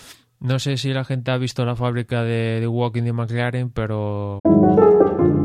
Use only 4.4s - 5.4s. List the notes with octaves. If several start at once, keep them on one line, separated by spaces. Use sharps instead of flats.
G#2 D#3 F#3 E4
F#4
A4
G#4
G4
F#2 D3 F3 G#3 F4